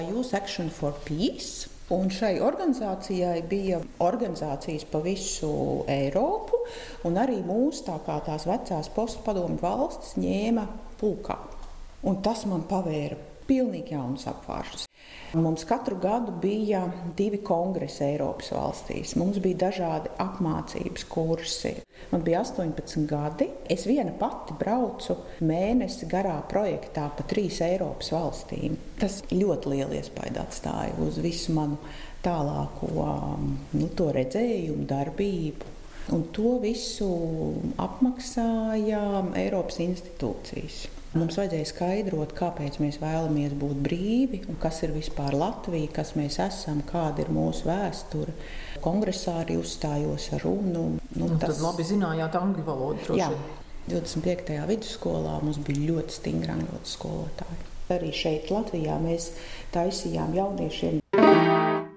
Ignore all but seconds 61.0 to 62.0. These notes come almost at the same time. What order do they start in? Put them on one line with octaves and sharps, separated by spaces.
G3 A3 D#4 G4 E3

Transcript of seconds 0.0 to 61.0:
Youth Action for Peace. Un šai organizācijai bija organizācijas pa visu Eiropu, un arī mūsu tā kā tās vecās postpadomu valstis ņēma pulkā. Un tas man pavēra pilnīgi jaunas apvāršas. Mums katru gadu bija divi kongresi Eiropas valstīs. Mums bija dažādi apmācības kursi. Man bija 18 gadi. Es viena pati braucu mēnesi garā projektā pa trīs Eiropas valstīm. Tas ļoti lielu iespaidu atstāja uz visu manu tālāko nu, redzējumu, darbību. Un to visu apmaksāja Eiropas institūcijas. Mums vajadzēja skaidrot, kāpēc mēs vēlamies būt brīvi un kas ir vispār Latvija, kas mēs esam, kāda ir mūsu vēsture. Kongresā arī uzstājos ar runu. Nu, nu, tas... Tad labi zinājāt angļu valodu. Jā, 25. vidusskolā mums bija ļoti stingri angļu skolotāji. Arī šeit, Latvijā, mēs taisījām jauniešiem